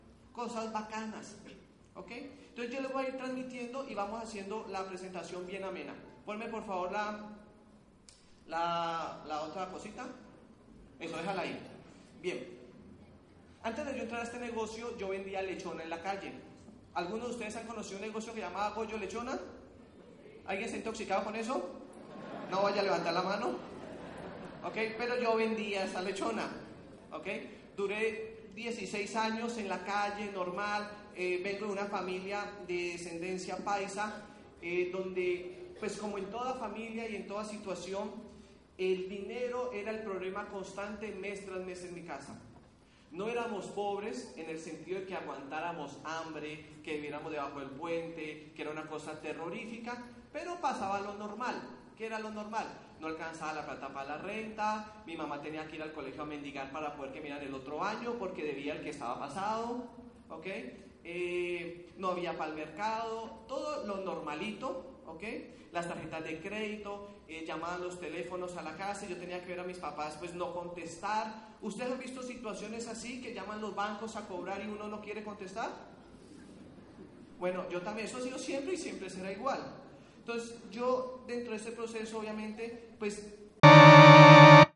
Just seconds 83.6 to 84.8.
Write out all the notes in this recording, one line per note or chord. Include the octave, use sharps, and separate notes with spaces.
D3 D#3 C#5 D5 A5 A#5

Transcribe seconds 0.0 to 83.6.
Cosas bacanas. ¿Ok? Entonces yo les voy a ir transmitiendo y vamos haciendo la presentación bien amena. Ponme por favor la, la, la otra cosita. Eso, déjala ahí. Bien. Antes de yo entrar a este negocio, yo vendía lechona en la calle. ¿Algunos de ustedes han conocido un negocio que llamaba Pollo Lechona? ¿Alguien se ha intoxicado con eso? No vaya a levantar la mano. ¿Ok? Pero yo vendía esa lechona. ¿Ok? Duré 16 años en la calle, normal. Eh, vengo de una familia de descendencia paisa, eh, donde, pues como en toda familia y en toda situación, el dinero era el problema constante mes tras mes en mi casa. No éramos pobres en el sentido de que aguantáramos hambre, que viviéramos debajo del puente, que era una cosa terrorífica, pero pasaba lo normal. ¿Qué era lo normal? No alcanzaba la plata para la renta, mi mamá tenía que ir al colegio a mendigar para poder que mirar el otro año porque debía el que estaba pasado, ¿ok? Eh, no había para el mercado, todo lo normalito, ¿ok? Las tarjetas de crédito, eh, llamaban los teléfonos a la casa, yo tenía que ver a mis papás pues no contestar. ¿Ustedes han visto situaciones así que llaman los bancos a cobrar y uno no quiere contestar? Bueno, yo también, eso ha sido siempre y siempre será igual. Entonces yo dentro de ese proceso obviamente pues